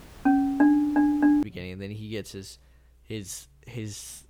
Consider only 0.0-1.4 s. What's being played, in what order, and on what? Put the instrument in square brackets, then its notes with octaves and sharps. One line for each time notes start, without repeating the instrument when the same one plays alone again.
[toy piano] C#4
D4
D4
D4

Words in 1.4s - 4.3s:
beginning, and then he gets his his his